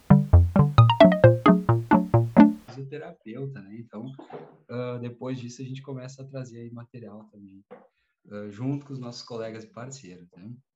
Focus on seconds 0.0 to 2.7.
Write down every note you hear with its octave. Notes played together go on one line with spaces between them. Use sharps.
D3 G3
F2
D3 G3
A#2 D#6
A#5
F#3 A3 D4 E5
D#5
A#2 C5
F#3 A3 D4 G#4
A#2
F#3 A3 D4
A#2
F#3 A3 D4